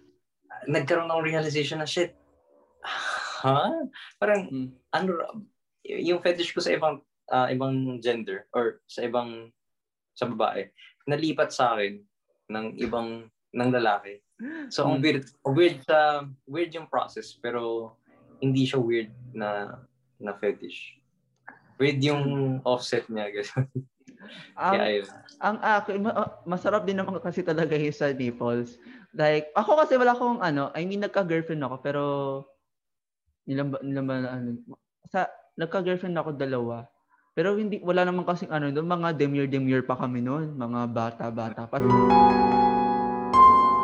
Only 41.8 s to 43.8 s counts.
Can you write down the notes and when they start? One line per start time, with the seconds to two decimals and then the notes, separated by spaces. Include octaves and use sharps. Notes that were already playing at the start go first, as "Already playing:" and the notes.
Already playing: B2 G3 B3
41.90 B5
42.10 G#5
42.30 G#5
42.52 G#5
43.33 C6